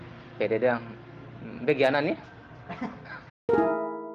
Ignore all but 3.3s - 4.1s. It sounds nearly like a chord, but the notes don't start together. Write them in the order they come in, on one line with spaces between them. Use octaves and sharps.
A#4 G#4 E4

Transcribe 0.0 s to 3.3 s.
Beda dong. Bagianan nih.